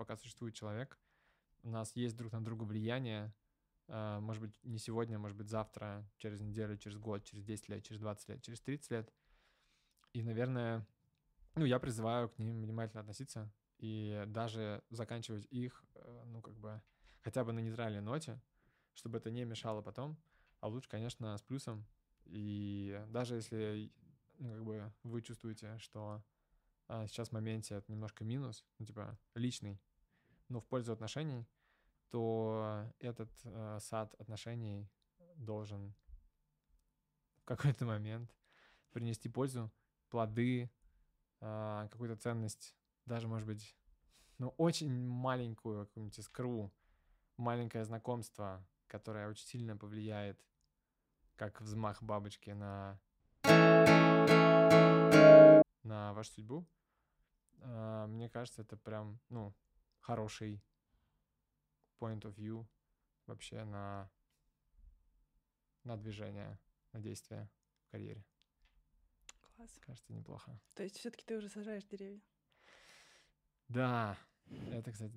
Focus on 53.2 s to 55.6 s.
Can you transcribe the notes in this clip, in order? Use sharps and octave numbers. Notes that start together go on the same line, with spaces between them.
E3 A3 C#4
E3 A3 C#4
E3 A3 C#4
E3 A3 C#4
D#3 G#3 C#4